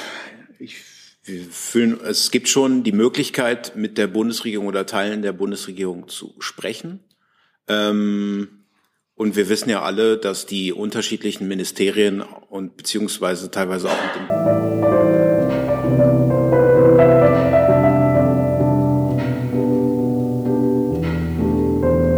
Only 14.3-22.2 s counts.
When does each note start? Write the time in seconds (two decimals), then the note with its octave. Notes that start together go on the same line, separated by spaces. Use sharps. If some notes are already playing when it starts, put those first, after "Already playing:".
Already playing: A2 E3 G3 D5 E5
14.46 A2 D5
14.82 D5
14.91 E3 G3 C5
15.38 C2
15.68 D5
15.84 C3 E3 B3 E4
15.99 D5
16.30 C2 C5
16.52 B4
16.76 C3 E3 B3 E4 C5
16.99 E5
17.21 F2 D5
17.53 E5
17.68 C3 G3 D4
17.83 E5
18.14 F2 D5
18.60 C3 G3 D4
19.06 B2
19.53 B3 D4 G4
19.98 B2
20.45 B3 D4 G4
20.90 E2
21.37 B2 A3 D4 G4
21.83 E2 C5